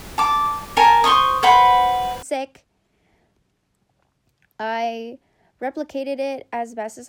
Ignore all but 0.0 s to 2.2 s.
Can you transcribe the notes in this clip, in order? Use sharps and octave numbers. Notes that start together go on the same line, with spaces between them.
A5 D6
A#4 G#5 A5
C5 C6 C#6 D#6
B4 C5 F#5 B5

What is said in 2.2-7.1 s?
sick. I replicated it as best as